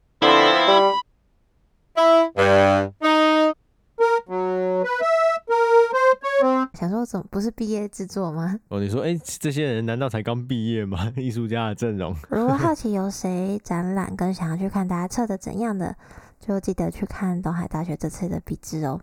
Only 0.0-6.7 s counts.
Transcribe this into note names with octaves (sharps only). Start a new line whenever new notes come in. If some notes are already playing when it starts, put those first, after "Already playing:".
D3 F3 B3 C4 E4 C6
G3 B5
E4
G2
D#4
A#4
F#3
B4
E5
A#4
C5
C#5
C4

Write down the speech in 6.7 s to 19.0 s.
想说怎么不是？是毕业制作吗？哦，你说，哎，这些人难道才刚毕业吗？艺术家的阵容。如果好 奇有谁展览，跟想要去看大家策的怎样的？就记得去看东海大学这次的毕制哦。